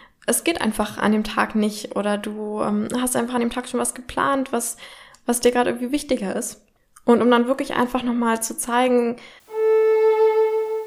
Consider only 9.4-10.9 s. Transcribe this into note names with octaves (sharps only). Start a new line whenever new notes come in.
A4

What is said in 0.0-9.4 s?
es geht einfach an dem Tag nicht oder du ähm, hast einfach an dem Tag schon was geplant, was, was dir gerade irgendwie wichtiger ist. Und um dann wirklich einfach nochmal zu zeigen,